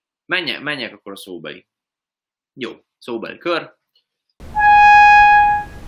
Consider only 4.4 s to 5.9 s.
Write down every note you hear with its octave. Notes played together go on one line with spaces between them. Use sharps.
G#5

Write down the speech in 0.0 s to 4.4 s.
Menjek, menjek akkor a szóbeli. Jó, szóbeli kör.